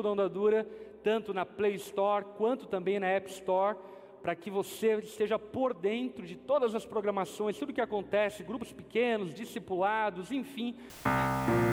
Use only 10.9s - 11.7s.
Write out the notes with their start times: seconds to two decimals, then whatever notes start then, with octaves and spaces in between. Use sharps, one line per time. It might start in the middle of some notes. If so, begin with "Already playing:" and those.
11.05 C2
11.48 A#2 F3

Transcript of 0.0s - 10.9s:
da Onda Dura, tanto na Play Store quanto também na App Store para que você esteja por dentro de todas as programações, tudo que acontece, grupos pequenos, discipulados, enfim,